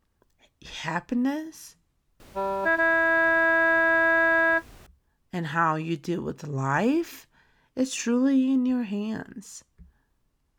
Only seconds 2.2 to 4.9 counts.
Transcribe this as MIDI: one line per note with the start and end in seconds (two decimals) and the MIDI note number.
2.35 2.64 55
2.65 2.75 64
2.78 4.57 64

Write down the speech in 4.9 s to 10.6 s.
and how you deal with life is truly in your hands.